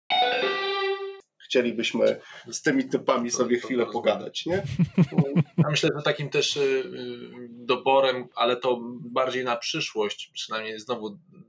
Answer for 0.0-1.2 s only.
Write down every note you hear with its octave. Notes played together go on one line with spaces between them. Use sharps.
F#5
B4
C5
G4